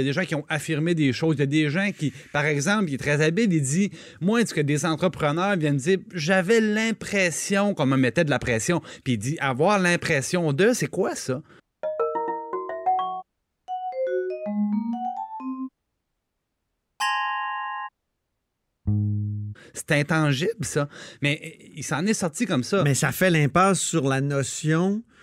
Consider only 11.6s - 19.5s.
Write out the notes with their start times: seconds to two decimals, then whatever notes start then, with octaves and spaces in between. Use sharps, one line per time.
11.83 D#5
12.00 A#4
12.15 E4
12.28 E4
12.53 F#4
12.69 E5
12.86 F#5
12.99 C#6
13.68 F#5
13.92 C5
14.07 F#4
14.30 D#5
14.46 G#3
14.73 A#3
14.93 F#5
15.05 G5
15.17 A5
15.40 C4
17.00 G#5 A5 C6 G#6 A#6 F7
18.87 G#2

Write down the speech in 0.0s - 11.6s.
a des gens qui ont affirmé des choses, il y a des gens qui, par exemple, il est très habile, il dit, moi, est-ce que des entrepreneurs viennent dire, j'avais l'impression qu'on me mettait de la pression, puis il dit, avoir l'impression de, c'est quoi ça?